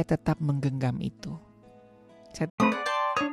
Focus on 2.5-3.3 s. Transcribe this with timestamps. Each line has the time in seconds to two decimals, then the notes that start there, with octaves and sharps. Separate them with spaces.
2.60 A3 C4 B4 D#6
2.72 G#4 D5 F#5
2.86 G5 A5 C6
3.17 D4 C#5 D#6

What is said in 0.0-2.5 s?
tetap menggenggam itu saya